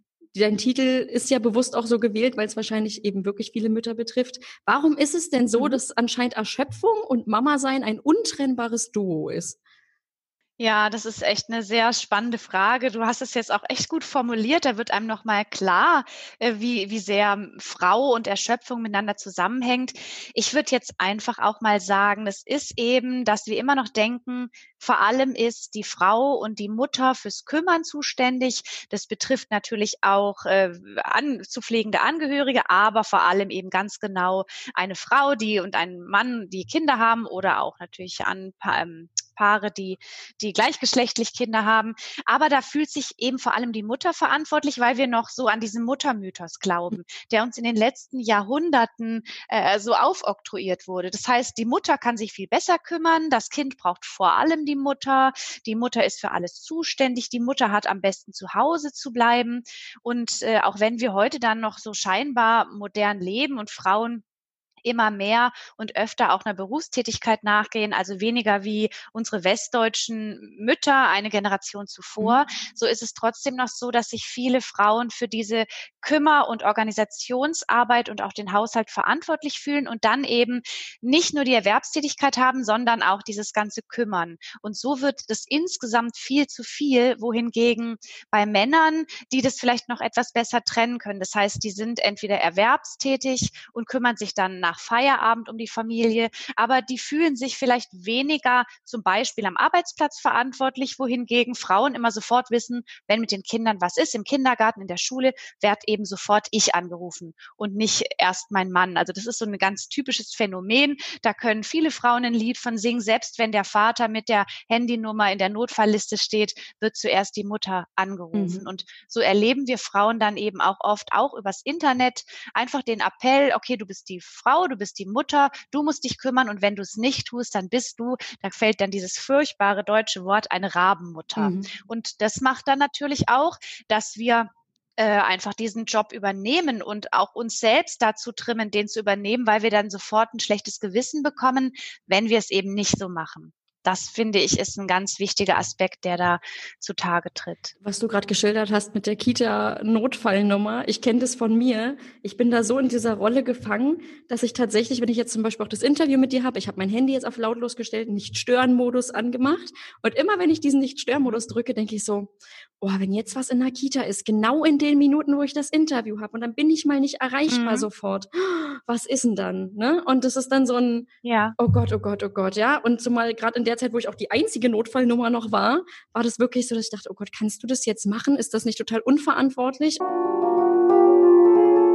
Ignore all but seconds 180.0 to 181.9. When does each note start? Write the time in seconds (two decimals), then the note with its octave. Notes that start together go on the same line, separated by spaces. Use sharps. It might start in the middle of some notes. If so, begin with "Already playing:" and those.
Already playing: A#3 D4 F#4
180.08 F4
180.25 G3
180.42 A#3
180.57 F4 F#4
180.73 A#3
180.89 A#3 G4
181.06 C#4
181.22 F4
181.39 A#3
181.45 A4
181.55 A#3 G#4
181.65 G#4
181.71 C#4
181.76 A4